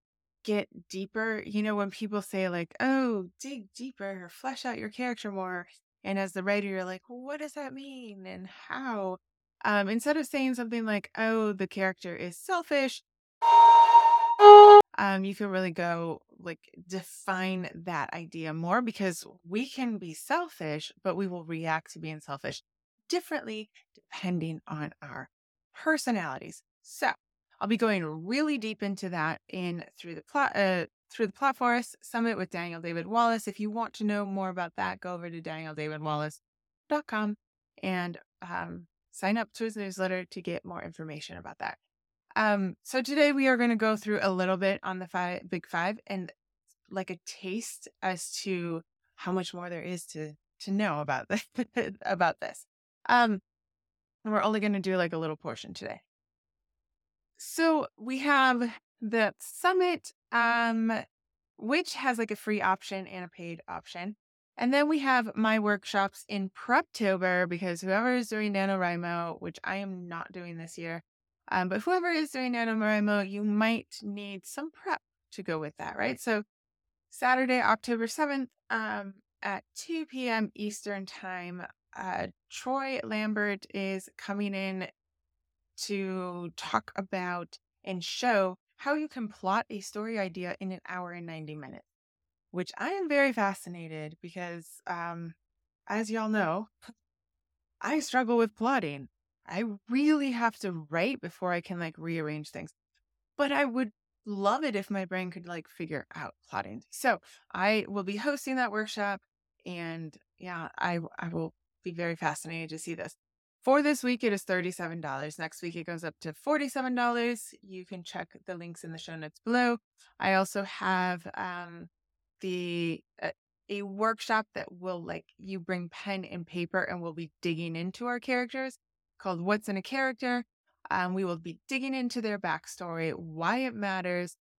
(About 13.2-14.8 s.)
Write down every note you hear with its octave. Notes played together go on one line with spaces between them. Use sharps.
A#5
G#4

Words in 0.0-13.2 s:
get deeper. You know, when people say like, oh, dig deeper, or flesh out your character more. And as the writer, you're like, what does that mean and how? Um, instead of saying something like, oh, the character is selfish,